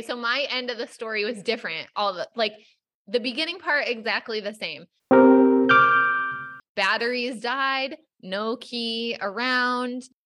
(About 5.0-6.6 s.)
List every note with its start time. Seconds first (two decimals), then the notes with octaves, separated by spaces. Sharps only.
5.11 C4 G4 A#4
5.69 D6 F6 G6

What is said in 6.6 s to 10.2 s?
Batteries died, no key around,